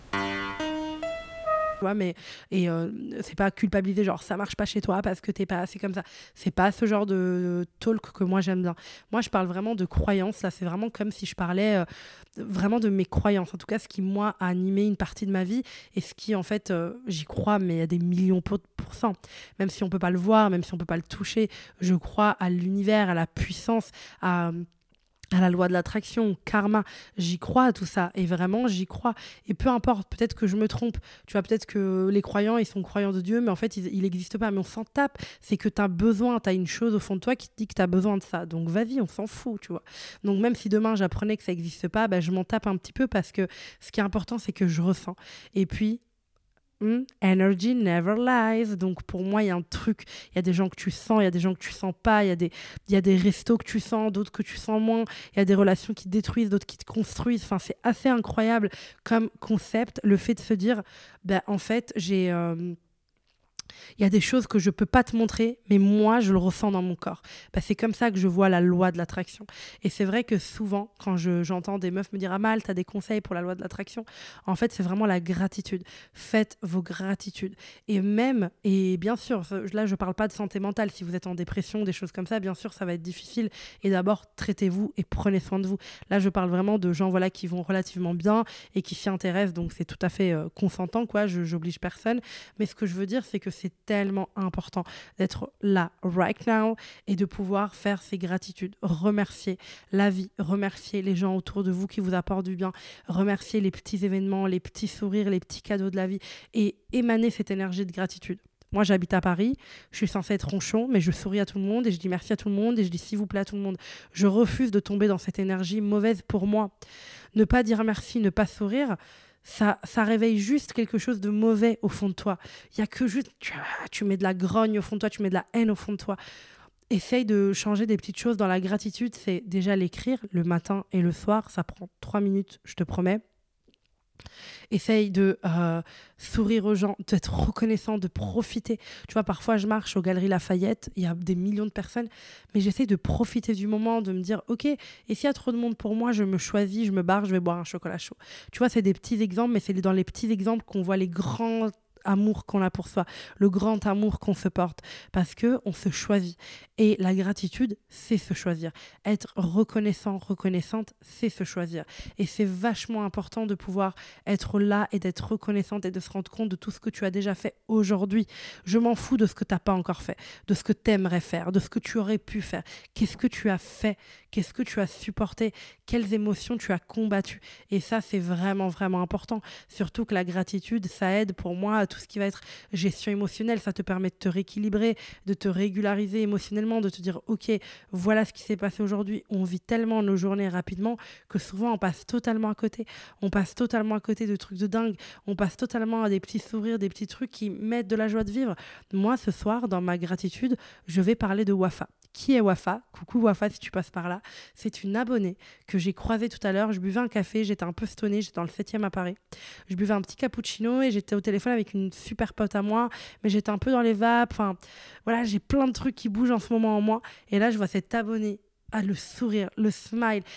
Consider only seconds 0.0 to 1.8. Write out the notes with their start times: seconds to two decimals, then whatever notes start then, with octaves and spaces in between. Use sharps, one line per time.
0.13 G2
0.60 D#4
1.03 E5
1.45 D#5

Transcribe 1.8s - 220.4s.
vois. Mais et euh, c'est pas culpabiliser, genre ça marche pas chez toi parce que t'es pas assez comme ça. C'est pas ce genre de talk que moi j'aime bien. Moi, je parle vraiment de croyances. Là, c'est vraiment comme si je parlais euh, vraiment de mes croyances. En tout cas, ce qui moi a animé une partie de ma vie et ce qui en fait j'y crois, mais à des millions de pourcents. Même si on peut pas le voir, même si on peut pas le toucher, je crois à l'univers, à la puissance, à à la loi de l'attraction, karma, j'y crois à tout ça et vraiment j'y crois et peu importe, peut-être que je me trompe, tu vois peut-être que les croyants ils sont croyants de Dieu mais en fait il n'existe pas mais on s'en tape, c'est que tu as besoin, tu as une chose au fond de toi qui te dit que tu as besoin de ça. Donc vas-y, on s'en fout, tu vois. Donc même si demain j'apprenais que ça n'existe pas, bah, je m'en tape un petit peu parce que ce qui est important c'est que je ressens. Et puis Hmm? energy never lies. Donc pour moi, il y a un truc. Il y a des gens que tu sens, il y a des gens que tu sens pas. Il y a des, y a des restos que tu sens, d'autres que tu sens moins. Il y a des relations qui te détruisent, d'autres qui te construisent. Enfin, c'est assez incroyable comme concept. Le fait de se dire, ben, en fait, j'ai. Euh, il y a des choses que je peux pas te montrer, mais moi, je le ressens dans mon corps. Bah, c'est comme ça que je vois la loi de l'attraction. Et c'est vrai que souvent, quand j'entends des meufs me dire Ah mal, t'as des conseils pour la loi de l'attraction, en fait, c'est vraiment la gratitude. Faites vos gratitudes. Et même, et bien sûr, là, je parle pas de santé mentale. Si vous êtes en dépression, des choses comme ça, bien sûr, ça va être difficile. Et d'abord, traitez-vous et prenez soin de vous. Là, je parle vraiment de gens voilà, qui vont relativement bien et qui s'y intéressent. Donc, c'est tout à fait euh, consentant, quoi. Je j'oblige personne. Mais ce que je veux dire, c'est que c'est tellement important d'être là, right now, et de pouvoir faire ces gratitudes, remercier la vie, remercier les gens autour de vous qui vous apportent du bien, remercier les petits événements, les petits sourires, les petits cadeaux de la vie, et émaner cette énergie de gratitude. Moi, j'habite à Paris, je suis censée être ronchon, mais je souris à tout le monde et je dis merci à tout le monde et je dis s'il vous plaît à tout le monde. Je refuse de tomber dans cette énergie mauvaise pour moi. Ne pas dire merci, ne pas sourire, ça, ça réveille juste quelque chose de mauvais au fond de toi. Il y a que juste, tu, mets de la grogne au fond de toi, tu mets de la haine au fond de toi. Essaye de changer des petites choses dans la gratitude. C'est déjà l'écrire le matin et le soir. Ça prend trois minutes, je te promets. Essaye de euh, sourire aux gens, d'être reconnaissant, de profiter. Tu vois, parfois je marche aux Galeries Lafayette, il y a des millions de personnes, mais j'essaie de profiter du moment, de me dire, ok, et s'il y a trop de monde pour moi, je me choisis, je me barre, je vais boire un chocolat chaud. Tu vois, c'est des petits exemples, mais c'est dans les petits exemples qu'on voit les grands amour qu'on a pour soi, le grand amour qu'on se porte, parce que on se choisit. Et la gratitude, c'est se choisir. Être reconnaissant, reconnaissante, c'est se choisir. Et c'est vachement important de pouvoir être là et d'être reconnaissante et de se rendre compte de tout ce que tu as déjà fait aujourd'hui. Je m'en fous de ce que tu n'as pas encore fait, de ce que tu aimerais faire, de ce que tu aurais pu faire. Qu'est-ce que tu as fait Qu'est-ce que tu as supporté? Quelles émotions tu as combattues? Et ça, c'est vraiment, vraiment important. Surtout que la gratitude, ça aide pour moi à tout ce qui va être gestion émotionnelle. Ça te permet de te rééquilibrer, de te régulariser émotionnellement, de te dire, OK, voilà ce qui s'est passé aujourd'hui. On vit tellement nos journées rapidement que souvent on passe totalement à côté. On passe totalement à côté de trucs de dingue. On passe totalement à des petits sourires, des petits trucs qui mettent de la joie de vivre. Moi, ce soir, dans ma gratitude, je vais parler de Wafa. Qui est Wafa? Coucou Wafa si tu passes par là. C'est une abonnée que j'ai croisée tout à l'heure. Je buvais un café, j'étais un peu stonée, j'étais dans le 7e à Paris. Je buvais un petit cappuccino et j'étais au téléphone avec une super pote à moi, mais j'étais un peu dans les vapes. Enfin, voilà, j'ai plein de trucs qui bougent en ce moment en moi. Et là, je vois cette abonnée ah, le sourire, le smile.